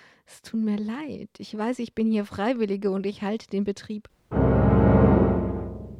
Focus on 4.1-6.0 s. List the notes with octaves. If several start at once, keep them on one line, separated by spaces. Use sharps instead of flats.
C2 F#2 A2 C3 F3 G#3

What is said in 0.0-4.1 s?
es tut mir leid, ich weiß, ich bin hier Freiwillige und ich halte den Betrieb